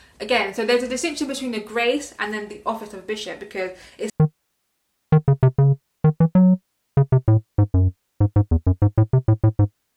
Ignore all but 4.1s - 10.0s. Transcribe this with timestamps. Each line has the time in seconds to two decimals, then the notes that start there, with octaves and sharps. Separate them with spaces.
4.20 D#3
5.12 D#3
5.28 C#3
5.43 C3
5.58 C#3
6.04 D#3
6.20 E3
6.35 F#3
6.97 C#3
7.12 C3
7.28 A2
7.58 G#2
7.74 F#2
8.20 G#2
8.36 G#2
8.51 E2
8.67 F#2
8.82 G#2
8.98 A2
9.13 C3
9.28 A2
9.44 A2
9.59 G#2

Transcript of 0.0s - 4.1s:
again. So there's a distinction between the grace and then the office of bishop because it